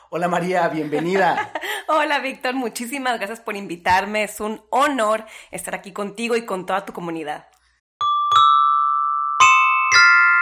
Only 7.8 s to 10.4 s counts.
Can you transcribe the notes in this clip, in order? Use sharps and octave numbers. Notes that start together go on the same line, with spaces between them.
D6
D6 E6
C6 D#6 C#7 D#7 E7
F6 A6 B6 C7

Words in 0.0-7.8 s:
Hola María, bienvenida. Hola Víctor, muchísimas gracias por invitarme. Es un honor estar aquí contigo y con toda tu comunidad.